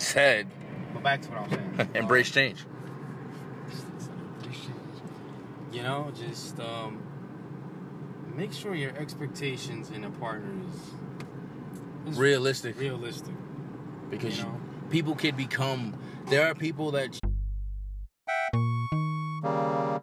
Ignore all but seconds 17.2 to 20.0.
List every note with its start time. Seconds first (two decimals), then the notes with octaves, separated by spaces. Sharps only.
17.23 G1
18.28 E5 F#5 G5
18.53 A#2 C#6
18.92 D#3
19.43 C#3 G3 A#3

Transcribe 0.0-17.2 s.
said, But back to what I was saying. embrace change. You know, just um, make sure your expectations in a partner is, is Realistic. realistic. because You you people can become there are people that